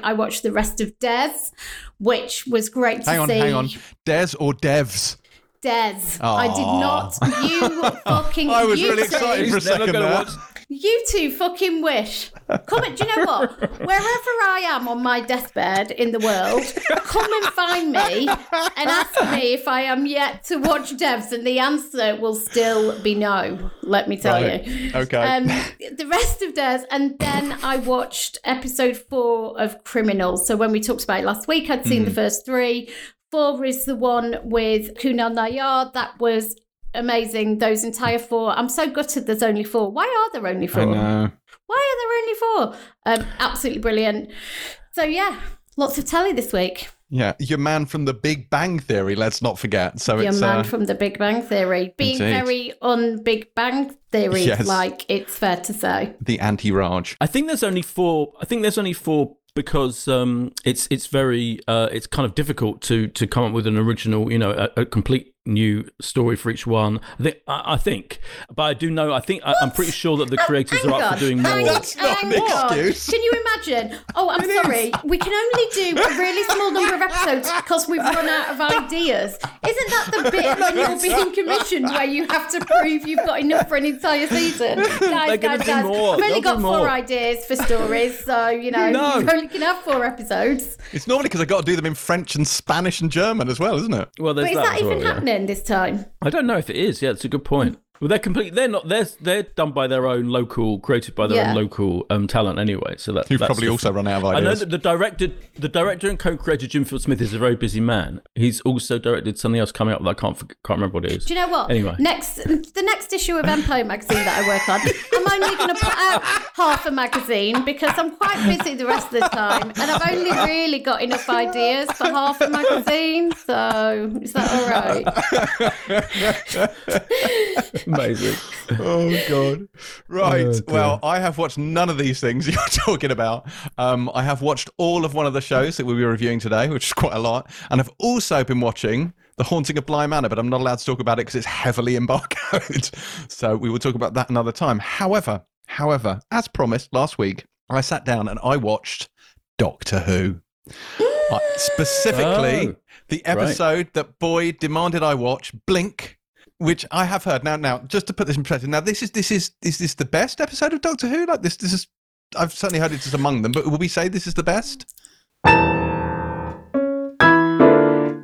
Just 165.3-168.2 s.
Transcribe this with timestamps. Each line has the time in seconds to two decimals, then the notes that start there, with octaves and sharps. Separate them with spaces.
165.44 D#1 E2 A5 A#5 A6 E7
166.74 C#4
167.20 E3 B5 E6 G#6
167.59 D3 A#3 D4 E4 F4 B4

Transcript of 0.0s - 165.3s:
I watched the rest of Des, which was great hang to on, see. Hang on, Des or Devs? Des. Aww. I did not. You fucking. I was really excited for a second there. Watch. You two fucking wish. Come and do you know what? Wherever I am on my deathbed in the world, come and find me and ask me if I am yet to watch Devs, and the answer will still be no. Let me tell right. you. Okay. Um, the rest of Devs, and then I watched episode four of Criminals. So when we talked about it last week, I'd seen mm. the first three. Four is the one with Kunal Nayyar. That was amazing. Those entire four. I'm so gutted there's only four. Why are there only four? Why are there only four? Um, absolutely brilliant. So, yeah, lots of telly this week. Yeah, your man from the Big Bang Theory. Let's not forget. So your it's man uh, from the Big Bang Theory, being indeed. very on Big Bang Theory, yes. like it's fair to say. The anti-Raj. I think there's only four. I think there's only four because um, it's it's very uh, it's kind of difficult to to come up with an original, you know, a, a complete new story for each one. I think, I, I think, but I do know. I think I, I'm pretty sure that the uh, creators Hang are up on, for doing more. hang- That's not an excuse. Can you imagine? Oh, I'm sorry. We can only do a really small number of episodes because we've run out of ideas. Isn't that the bit when you're being commissioned where you have to prove you've got enough for an entire season? Guys, guys, guys. more. I've only They'll got four ideas for stories, so you know No. you only can have four episodes. It's normally because I got to do them in French and Spanish and German as well, isn't it? Well, there's But is that, that as well, even yeah. This time? I don't know if it is. Yeah, it's a good point. Well, they're complete. They're not. They're they're done by their own local, created by their Yeah. own local um, talent anyway. So that You've that's probably also run out of ideas. I know that the director, the director and co-creator Jim Field Smith is a very busy man. He's also directed something else coming up that I can't forg- can't remember what it is. Do you know what? Anyway. next the next issue of Empire magazine that I work on, I'm only going to put out half a magazine because I'm quite busy the rest of the time, and I've only really got enough ideas for half a magazine. So is that all right? Amazing. oh god. Right. Oh, well i have watched none of these things you're talking about. Um, i have watched all of one of the shows that we'll be reviewing today which is quite a lot and i've also been watching the haunting of bly manor but i'm not allowed to talk about it because it's heavily embargoed. So we will talk about that another time. However however as promised last week i sat down and i watched doctor who. Specifically Oh, the episode that Boyd demanded I watch, Blink, which I have heard now. Now, just to put this in perspective, now this is this is is this the best episode of Doctor Who? Like this, this is. I've certainly heard it is among them, but will we say this is the best?